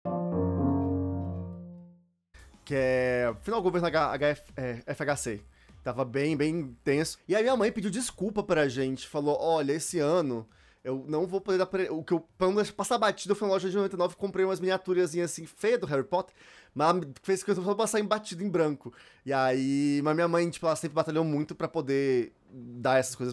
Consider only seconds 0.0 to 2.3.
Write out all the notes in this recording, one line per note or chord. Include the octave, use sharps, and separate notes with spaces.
F3 D5
F#2
C#3
F#2
F3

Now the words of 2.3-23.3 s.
que é final governo H, HF, é, FHC. Tava bem, bem tenso. E aí minha mãe pediu desculpa pra gente, falou, olha, esse ano eu não vou poder dar pre... o que eu pra não passar batido, eu fui na loja de 99 comprei umas miniaturazinhas assim feias do Harry Potter, mas fez que eu só passar em batido em branco. E aí, mas minha mãe, tipo, ela sempre batalhou muito pra poder dar essas coisas